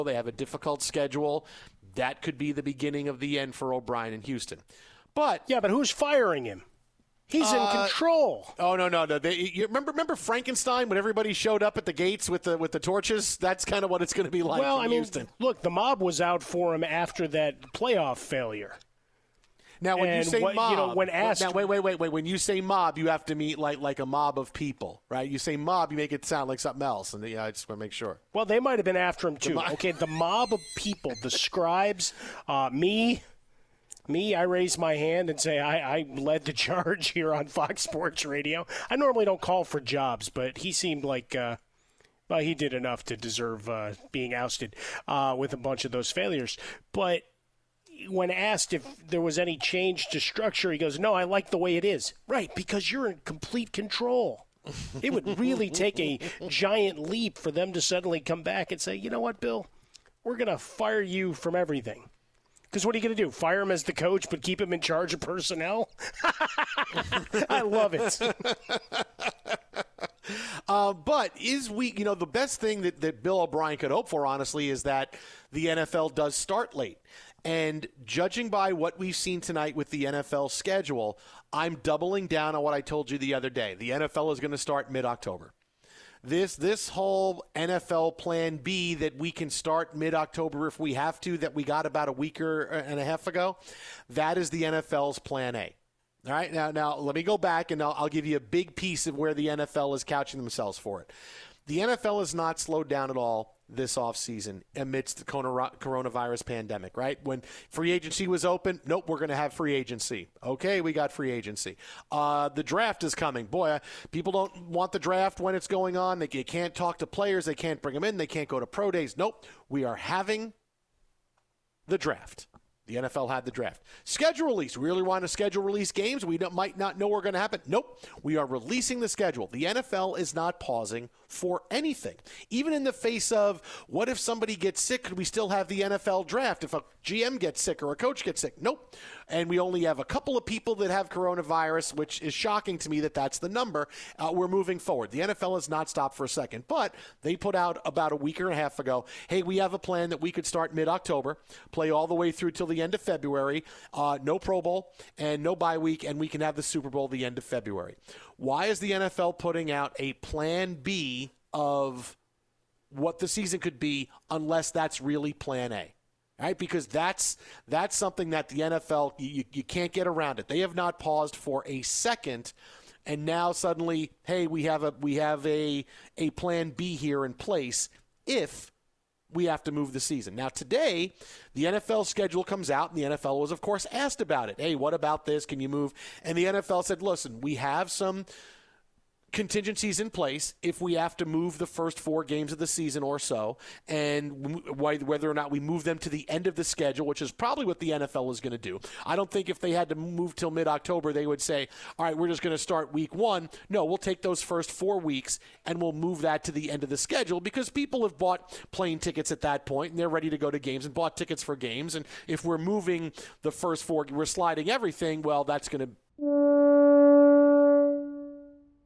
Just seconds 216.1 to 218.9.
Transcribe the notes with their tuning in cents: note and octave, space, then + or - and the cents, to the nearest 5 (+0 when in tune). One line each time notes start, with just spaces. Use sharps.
D4 -40